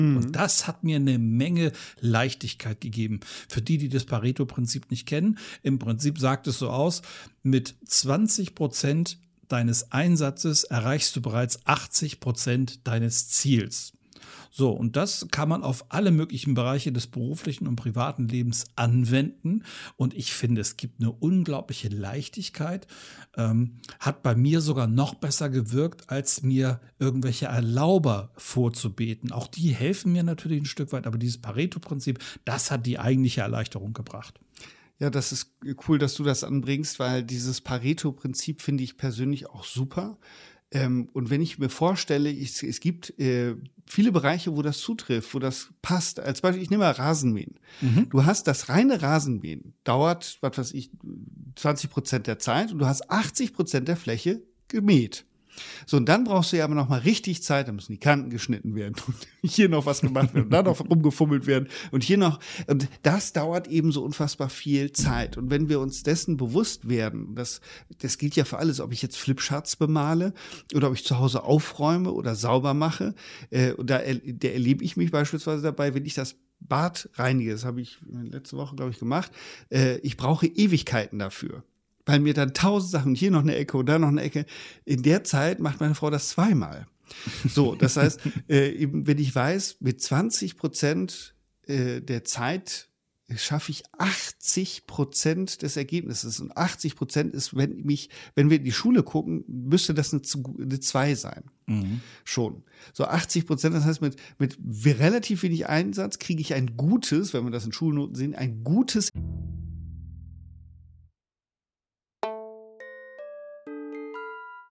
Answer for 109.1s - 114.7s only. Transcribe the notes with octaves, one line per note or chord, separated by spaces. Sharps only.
E1 B1 E2
A3
C5 A#6
D5
D4 A4
A4 C7
B5 F6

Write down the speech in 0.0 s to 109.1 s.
Mhm. Und das hat mir eine Menge Leichtigkeit gegeben. Für die, die das Pareto-Prinzip nicht kennen, im Prinzip sagt es so aus, mit 20 Prozent deines Einsatzes erreichst du bereits 80 Prozent deines Ziels. So, und das kann man auf alle möglichen Bereiche des beruflichen und privaten Lebens anwenden. Und ich finde, es gibt eine unglaubliche Leichtigkeit. Ähm, hat bei mir sogar noch besser gewirkt, als mir irgendwelche Erlauber vorzubeten. Auch die helfen mir natürlich ein Stück weit, aber dieses Pareto-Prinzip, das hat die eigentliche Erleichterung gebracht. Ja, das ist cool, dass du das anbringst, weil dieses Pareto-Prinzip finde ich persönlich auch super. Ähm, und wenn ich mir vorstelle, ich, es gibt äh, viele Bereiche, wo das zutrifft, wo das passt. Als Beispiel, ich nehme mal Rasenmähen. Mhm. Du hast das reine Rasenmähen, dauert, was weiß ich, 20 Prozent der Zeit und du hast 80 Prozent der Fläche gemäht. So, und dann brauchst du ja aber noch mal richtig Zeit, da müssen die Kanten geschnitten werden und hier noch was gemacht werden da noch rumgefummelt werden und hier noch. Und das dauert eben so unfassbar viel Zeit. Und wenn wir uns dessen bewusst werden, das, das gilt ja für alles, ob ich jetzt Flipcharts bemale oder ob ich zu Hause aufräume oder sauber mache, äh, und da, da erlebe ich mich beispielsweise dabei, wenn ich das Bad reinige, das habe ich letzte Woche, glaube ich, gemacht, äh, ich brauche Ewigkeiten dafür weil mir dann tausend Sachen, hier noch eine Ecke und da noch eine Ecke. In der Zeit macht meine Frau das zweimal. So, das heißt, äh, eben, wenn ich weiß, mit 20 Prozent äh, der Zeit schaffe ich 80 Prozent des Ergebnisses. Und 80 Prozent ist, wenn mich, wenn wir in die Schule gucken, müsste das eine, eine 2 sein. Mhm. Schon. So 80 Prozent, das heißt, mit, mit relativ wenig Einsatz kriege ich ein gutes, wenn wir das in Schulnoten sehen, ein gutes